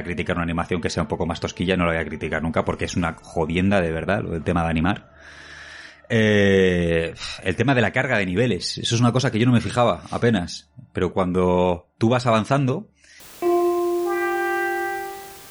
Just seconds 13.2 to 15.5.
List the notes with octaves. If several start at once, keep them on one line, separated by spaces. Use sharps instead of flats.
F4
G4